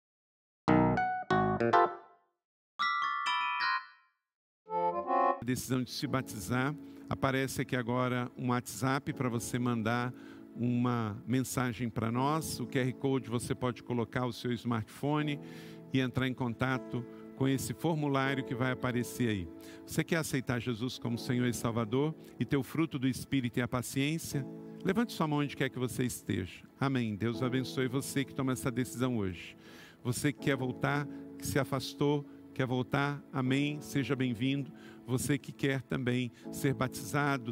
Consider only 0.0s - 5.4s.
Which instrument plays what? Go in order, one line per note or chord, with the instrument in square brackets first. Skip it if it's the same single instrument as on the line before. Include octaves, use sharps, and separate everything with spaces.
[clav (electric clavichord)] B1 D#3
F#5
G#1 F#4
A#2
F4 G4 A4 B4
[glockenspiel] D6 E6 F6 B6
C#6 A6
B5 E6 A6 D7 E7 G7
D#7
C6 F6 F#6 G#6 A#6
[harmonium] F3 A4
F2 G3 F4
C4 C#4 F4 F#4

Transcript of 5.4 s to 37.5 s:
decisão de se batizar, aparece aqui agora um WhatsApp para você mandar uma mensagem para nós. O QR Code você pode colocar o seu smartphone e entrar em contato com esse formulário que vai aparecer aí. Você quer aceitar Jesus como Senhor e Salvador e ter o fruto do Espírito e a paciência? Levante sua mão onde quer que você esteja. Amém. Deus abençoe você que toma essa decisão hoje. Você que quer voltar, que se afastou, quer voltar, amém, seja bem-vindo. Você que quer também ser batizado,